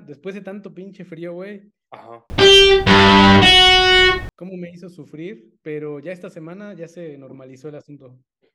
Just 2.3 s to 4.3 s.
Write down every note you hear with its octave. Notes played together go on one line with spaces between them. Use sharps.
G4
G2
F#4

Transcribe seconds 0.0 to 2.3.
Después de tanto pinche frío, güey. Ajá.